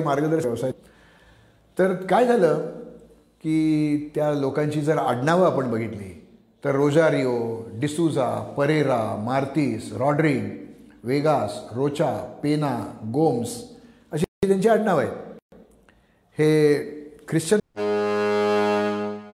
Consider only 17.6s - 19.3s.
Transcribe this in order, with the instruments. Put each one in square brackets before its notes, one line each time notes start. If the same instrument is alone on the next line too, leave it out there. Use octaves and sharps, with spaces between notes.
[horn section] G#2 G#3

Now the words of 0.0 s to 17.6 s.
मार्गदर्शक व्यवसाय तर काय झालं की त्या लोकांची जर आडनावं आपण बघितली तर रोजारिओ डिसूजा परेरा मार्तीस रॉड्रिन वेगास रोचा पेना गोम्स अशी त्यांची आडनाव आहेत. हे ख्रिश्चन